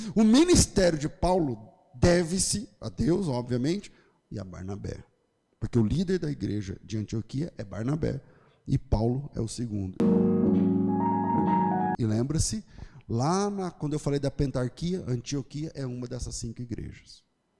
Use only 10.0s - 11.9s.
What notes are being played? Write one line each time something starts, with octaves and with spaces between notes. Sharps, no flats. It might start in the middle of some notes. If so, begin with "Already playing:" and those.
Already playing: G#2 D#3 F#3 A#3
G#2 F#3 C#4
G#5
A#5
G#5
A#5
G#2 D#3 F#3 G#5
A#5
G#5
F#5
G#5